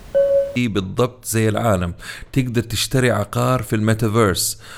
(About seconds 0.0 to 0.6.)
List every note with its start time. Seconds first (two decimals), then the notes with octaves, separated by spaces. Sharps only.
0.15 C#5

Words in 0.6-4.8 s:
بالضبط زي العالم. تقدر تشتري عقار في الميتافيرس